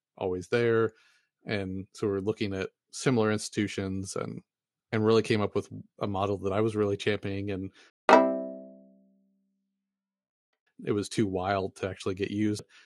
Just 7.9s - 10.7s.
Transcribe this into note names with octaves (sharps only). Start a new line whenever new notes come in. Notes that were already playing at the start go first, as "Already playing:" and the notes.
G3 C4 E4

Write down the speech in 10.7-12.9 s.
it was too wild to actually get used.